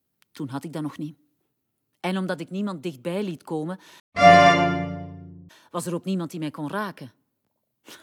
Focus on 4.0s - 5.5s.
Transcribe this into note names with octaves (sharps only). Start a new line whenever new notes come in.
F#2 D3 F3 D5 F5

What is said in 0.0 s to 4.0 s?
toen had ik dat nog niet. En omdat ik niemand dichtbij liet komen,